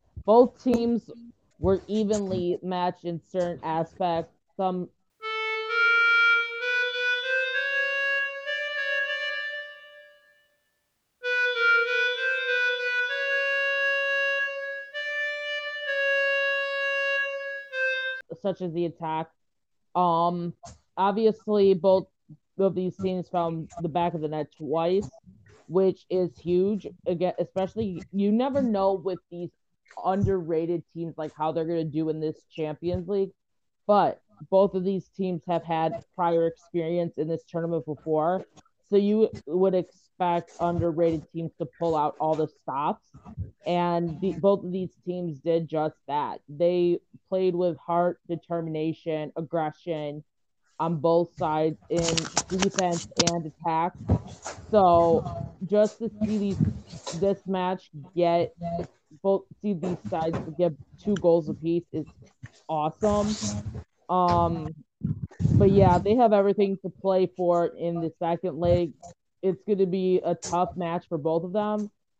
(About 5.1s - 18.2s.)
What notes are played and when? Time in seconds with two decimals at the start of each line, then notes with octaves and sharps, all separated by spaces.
5.22 A4
5.69 A#4
6.60 B4
6.92 B4
7.22 C5
7.53 C#5
8.46 D5
8.77 C#5
9.07 D5
11.23 B4
11.54 A#4
11.85 B4
12.16 C5
12.46 B4
12.78 B4
13.09 C#5
14.94 D5
15.86 C#5
17.71 C5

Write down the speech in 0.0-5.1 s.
both teams were evenly matched in certain aspects, some